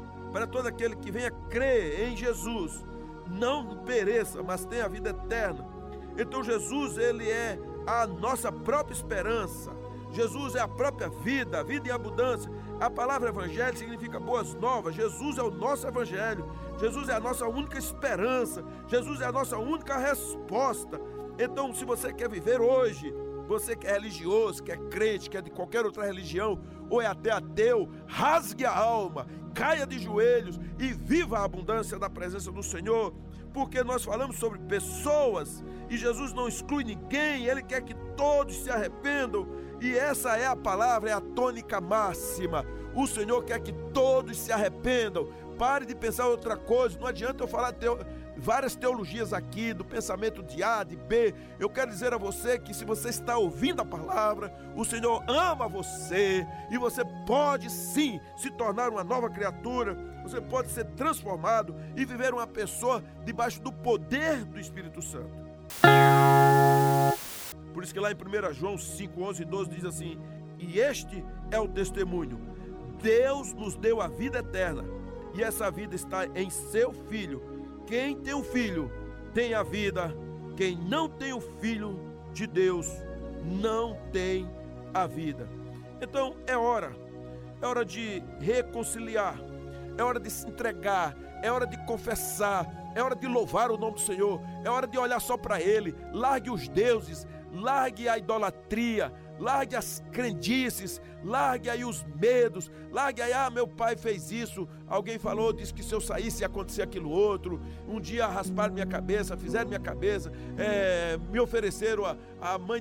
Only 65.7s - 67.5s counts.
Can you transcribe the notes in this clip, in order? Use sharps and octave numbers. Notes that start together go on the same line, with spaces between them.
C#3 F4 G#4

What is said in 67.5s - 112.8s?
Por isso que lá em 1 João 5, 11 e 12 diz assim: E este é o testemunho: Deus nos deu a vida eterna, e essa vida está em seu Filho. Quem tem o Filho tem a vida, quem não tem o Filho de Deus não tem a vida. Então é hora, é hora de reconciliar, é hora de se entregar, é hora de confessar, é hora de louvar o nome do Senhor, é hora de olhar só para Ele. Largue os deuses, largue a idolatria, largue as crendices, largue aí os medos, largue aí, ah, meu pai fez isso, alguém falou, disse que se eu saísse ia acontecer aquilo outro, um dia rasparam minha cabeça, fizeram minha cabeça, é, me ofereceram a, a mãe